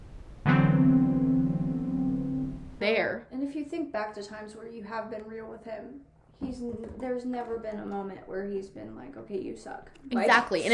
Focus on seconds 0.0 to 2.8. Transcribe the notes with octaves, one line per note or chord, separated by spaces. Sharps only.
D3 E3 F#3 B3 C4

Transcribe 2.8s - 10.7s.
there And if you think back to times where you have been real with him, he's there's never been a moment where he's been like, "Okay, you suck." Like- exactly and